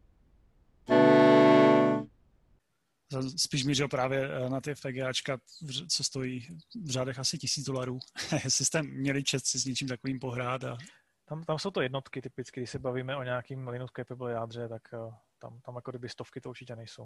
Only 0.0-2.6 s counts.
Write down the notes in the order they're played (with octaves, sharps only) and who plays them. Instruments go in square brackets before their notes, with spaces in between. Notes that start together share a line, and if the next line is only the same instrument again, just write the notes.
[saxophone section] B2 D3 A3 B3 D4